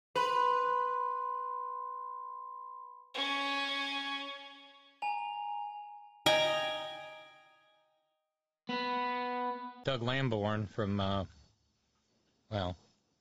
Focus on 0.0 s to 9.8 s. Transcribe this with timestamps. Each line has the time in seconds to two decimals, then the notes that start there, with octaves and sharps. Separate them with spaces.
0.16 B4 B5 C6
3.15 C#4
5.02 G#5 A#5 F7
6.26 D#5 G5 G#5 A#5
8.69 B3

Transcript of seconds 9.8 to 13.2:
Doug Lamborn from uh, well,